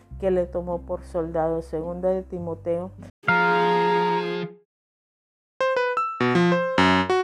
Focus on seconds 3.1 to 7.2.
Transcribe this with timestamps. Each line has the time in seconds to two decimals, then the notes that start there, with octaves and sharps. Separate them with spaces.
3.28 F3 G#4 F5 A#5
5.61 C5
5.76 B4
5.97 E6
6.20 B2
6.35 F3
6.52 C5
6.78 F#2
7.10 F#4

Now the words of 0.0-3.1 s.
que le tomó por soldado. Segunda de Timoteo